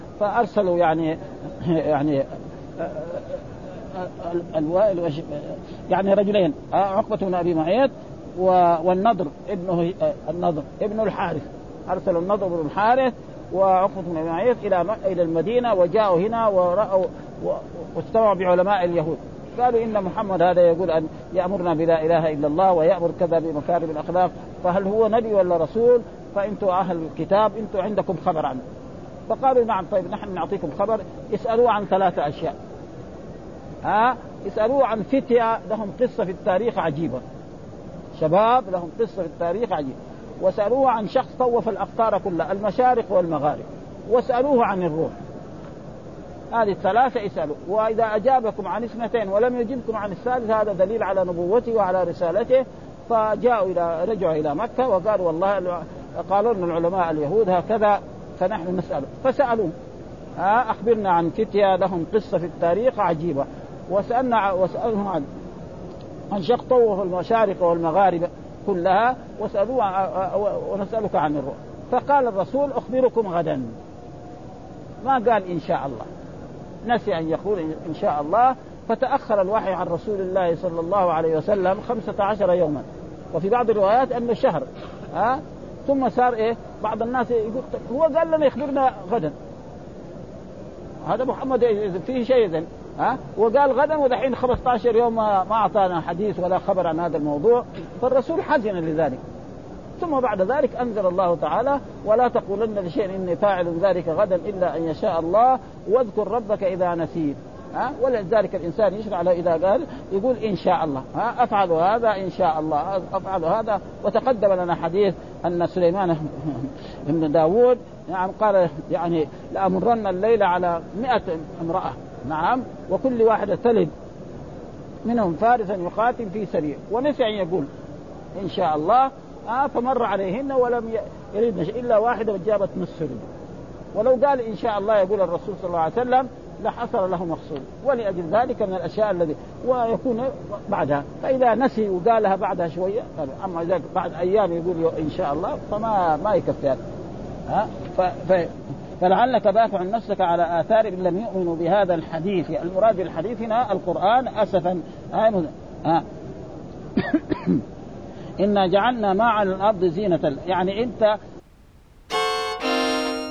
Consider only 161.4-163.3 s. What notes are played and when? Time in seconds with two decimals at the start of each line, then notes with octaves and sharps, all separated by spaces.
162.10 A4 C5 F#5 C#6
162.60 C4 D#4 F4 A#4 F6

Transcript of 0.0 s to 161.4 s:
فأرسلوا يعني يعني الوائل يعني رجلين عقبة بن أبي معيط والنضر ابنه النضر ابن الحارث أرسلوا النضر بن الحارث وعقبة بن أبي معيط إلى إلى المدينة وجاءوا هنا ورأوا واجتمعوا بعلماء اليهود قالوا إن محمد هذا يقول أن يأمرنا بلا إله إلا الله ويأمر كذا بمكارم الأخلاق فهل هو نبي ولا رسول؟ فانتم أهل الكتاب أنتم عندكم خبر عنه. فقالوا نعم طيب نحن نعطيكم خبر اسالوه عن ثلاثة أشياء. ها اسالوه عن فتية لهم قصة في التاريخ عجيبة. شباب لهم قصة في التاريخ عجيبة. وسألوه عن شخص طوف الأقطار كلها المشارق والمغارب. واسالوه عن الروح. هذه الثلاثة اسألوا وإذا أجابكم عن اثنتين ولم يجبكم عن الثالث هذا دليل على نبوته وعلى رسالته فجاءوا إلى رجعوا إلى مكة وقالوا والله قالوا لنا العلماء اليهود هكذا فنحن نسأل فسألوه أخبرنا عن فتية لهم قصة في التاريخ عجيبة وسألنا وسألهم عن عن شق طوف المشارق والمغارب كلها وسألوه ونسألك عن الروح فقال الرسول أخبركم غدا. ما قال إن شاء الله. نسي أن يقول إن شاء الله. فتأخر الوحي عن رسول الله صلى الله عليه وسلم خمسة عشر يوما. وفي بعض الروايات أنه شهر. ها؟ ثم صار إيه؟ بعض الناس يقول هو قال لنا يخبرنا غدا. هذا محمد فيه شيء ها؟ وقال غدا ودحين 15 يوم ما أعطانا حديث ولا خبر عن هذا الموضوع فالرسول حزن لذلك. ثم بعد ذلك أنزل الله تعالى ولا تقولن لشيء إني فاعل ذلك غدا إلا أن يشاء الله واذكر ربك إذا نسيت. ها؟ ولذلك الإنسان يشرع له إذا قال يقول إن شاء الله. ها؟ أفعل هذا إن شاء الله. أفعل هذا. وتقدم لنا حديث أن سليمان بن داوود نعم قال يعني لأمرن الليل على مئة امرأة. نعم وكل واحدة تلد منهم فارسا يقاتل في سرير ونسي أن يقول إن شاء الله آه فمر عليهن ولم يردن إلا واحدة جابت نصف ولو قال إن شاء الله يقول الرسول صلى الله عليه وسلم لحصل له مقصود. ولأجل ذلك من الأشياء الذي ويكون بعدها. فإذا نسي وقالها بعدها شوية أما إذا بعد أيام يقول إن شاء الله فما ما يكفي. ها ف... ف... فلعلك باقع نفسك على آثار إن لم يؤمنوا بهذا الحديث. المراد بالحديث هنا القرآن اسفا. ها, ها. إنا جعلنا ما على الأرض زينة. يعني أنت